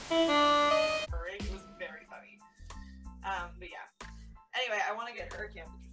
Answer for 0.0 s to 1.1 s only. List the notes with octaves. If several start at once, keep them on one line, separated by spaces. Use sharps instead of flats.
E4
D4
D#5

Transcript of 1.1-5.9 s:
purring. It was very funny. Um, but yeah. Anyway, I want to get her Campbell.